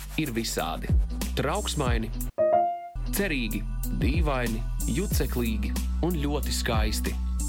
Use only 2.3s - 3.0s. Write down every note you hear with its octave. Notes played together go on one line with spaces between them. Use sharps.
D#5
F5